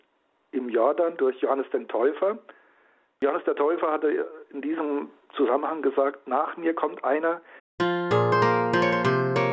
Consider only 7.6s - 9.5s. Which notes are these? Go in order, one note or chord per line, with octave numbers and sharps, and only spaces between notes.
F3 F4
A#2 G#4
C5
A#3 A#4
F3 C5
C#5
C5
C3 C5
A#3 C#5